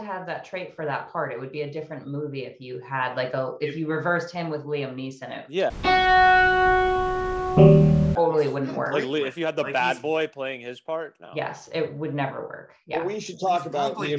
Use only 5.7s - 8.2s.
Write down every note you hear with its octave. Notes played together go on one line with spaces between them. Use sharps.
F#4
D#2 F#3 G3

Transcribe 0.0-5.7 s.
have that trait for that part. It would be a different movie if you had like a if you reversed him with Liam Neeson. It Yeah.